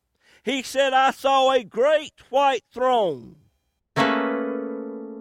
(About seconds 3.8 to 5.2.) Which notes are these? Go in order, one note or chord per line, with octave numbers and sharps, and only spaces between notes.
A3 A#3 C#4 G#4 A4 B4